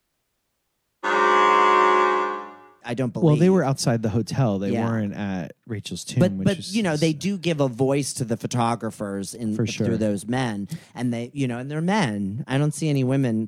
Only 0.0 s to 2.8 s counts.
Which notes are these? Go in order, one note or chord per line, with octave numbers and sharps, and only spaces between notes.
G#2 F#3 D4 F#4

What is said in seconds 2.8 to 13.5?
I don't believe. Well, they were outside the hotel. They Yeah. weren't at Rachel's tomb. but which but was- you know they do give a voice to the photographers in For sure. through those men and they you know and they're men i don't see any women